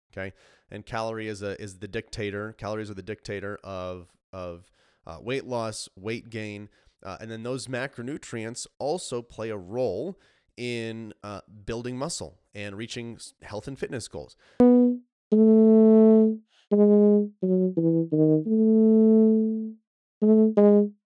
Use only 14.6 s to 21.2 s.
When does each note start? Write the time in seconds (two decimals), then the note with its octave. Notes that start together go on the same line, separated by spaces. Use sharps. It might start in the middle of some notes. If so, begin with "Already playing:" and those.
Already playing: B3
15.33 A3
16.72 G#3
17.43 F#3
17.77 E3
18.12 D#3
18.47 A3
20.22 A3
20.57 G#3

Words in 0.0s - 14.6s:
Okay, and calorie is a is the dictator. Calories are the dictator of of uh, weight loss, weight gain, uh, and then those macronutrients also play a role in uh, building muscle and reaching health and fitness goals.